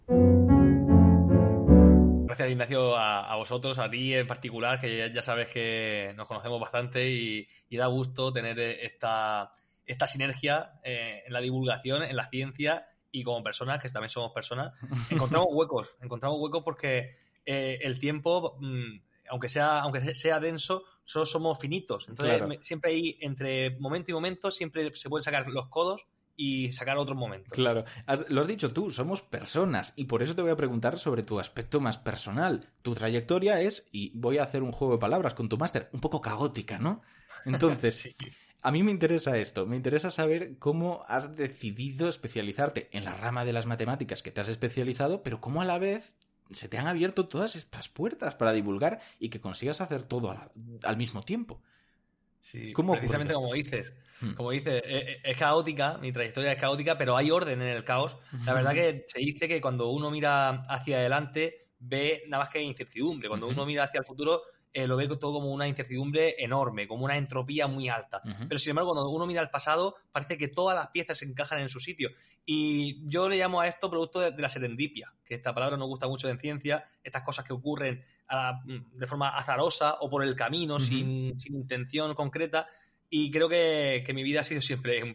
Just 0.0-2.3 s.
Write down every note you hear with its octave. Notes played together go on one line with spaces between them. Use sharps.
F#2 F3 B3
D2 C#3 F#3 C#4
F2 F3 A3 C#4
G#2 F3 A3 C#4
D2 D3 F#3 B3